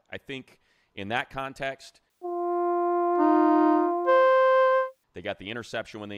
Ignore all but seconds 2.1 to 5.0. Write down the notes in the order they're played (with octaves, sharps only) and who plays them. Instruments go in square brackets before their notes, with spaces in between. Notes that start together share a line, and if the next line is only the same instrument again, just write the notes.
[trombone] F4
[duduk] D#4
C5